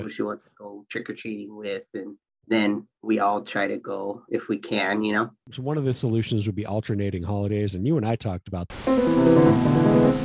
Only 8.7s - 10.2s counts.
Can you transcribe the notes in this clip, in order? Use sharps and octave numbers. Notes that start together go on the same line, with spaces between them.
C4
B3
E3
C3
E3
D3
A2
B2
D3
E3
G#3
B3
C4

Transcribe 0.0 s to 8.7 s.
who she wants to go trick or treating with, and then we all try to go if we can, you know. so one of the solutions would be alternating holidays and you and i talked about